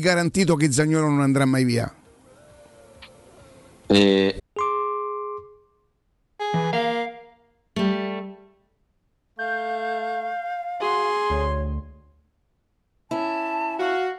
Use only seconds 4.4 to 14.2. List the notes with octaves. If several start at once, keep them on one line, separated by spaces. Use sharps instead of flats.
G#4 C6 D6
G#4
E3
A#3 F5
G3 A3
A3 F5 G6
F#4 G#4 C6
D2 C#5
C#4 E4 A5
F#4 F5